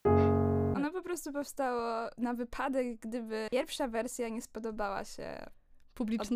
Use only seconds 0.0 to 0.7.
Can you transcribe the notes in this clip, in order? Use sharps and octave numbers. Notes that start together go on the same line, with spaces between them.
F#1 G#4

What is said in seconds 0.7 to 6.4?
ono po prostu powstało na wypadek, gdyby pierwsza wersja nie spodobała się. Publiczności.